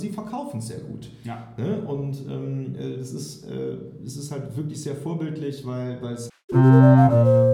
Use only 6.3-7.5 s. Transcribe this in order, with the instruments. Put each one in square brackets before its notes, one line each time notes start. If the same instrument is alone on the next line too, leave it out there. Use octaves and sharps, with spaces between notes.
[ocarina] G4
[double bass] C3 [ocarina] F4
[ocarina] G4
A#4
D5
F5
[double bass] A#2 [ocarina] D5
[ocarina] C5